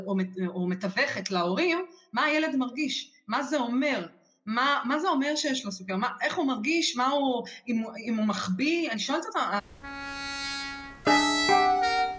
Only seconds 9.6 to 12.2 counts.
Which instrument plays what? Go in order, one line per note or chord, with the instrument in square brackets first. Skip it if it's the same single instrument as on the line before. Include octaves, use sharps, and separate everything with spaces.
[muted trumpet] C#4
[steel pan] D4 G#4 D#5 [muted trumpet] E5
[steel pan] G4 [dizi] F#5
[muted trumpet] A#4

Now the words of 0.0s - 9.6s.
או מתווכת להורים מה הילד מרגיש. מה זה אומר? מה, מה זה אומר שיש לו סוכר? מה, איך הוא מרגיש? מה הוא, אם, אם הוא מחביא? אני שואלת אותו,